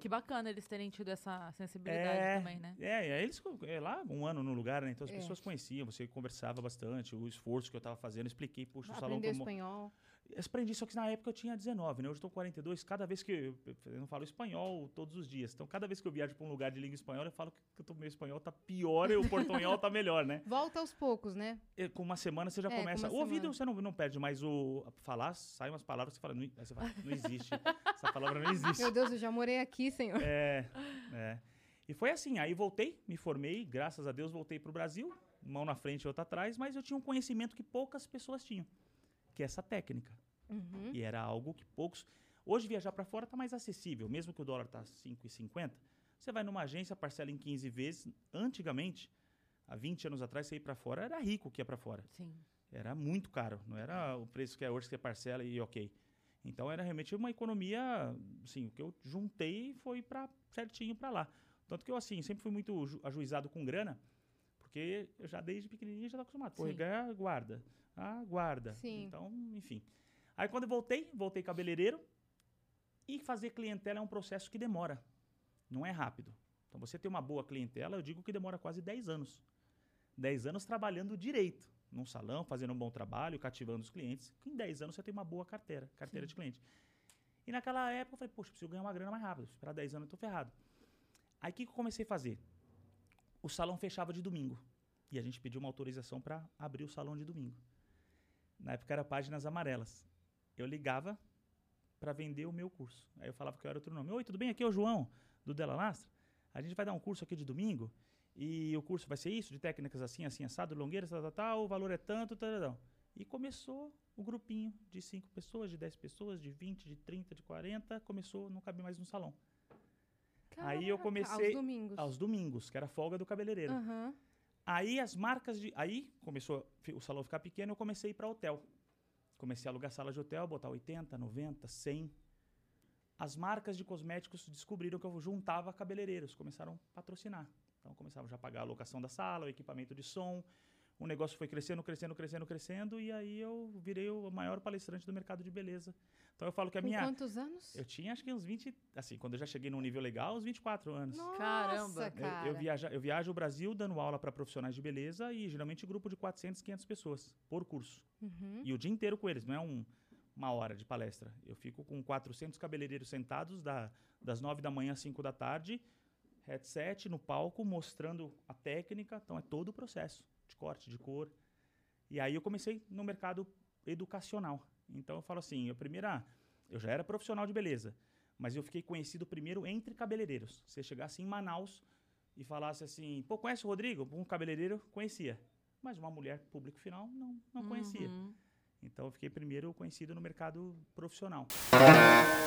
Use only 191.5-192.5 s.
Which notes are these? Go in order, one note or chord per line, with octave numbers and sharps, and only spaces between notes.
B2
C3
D#3
A#2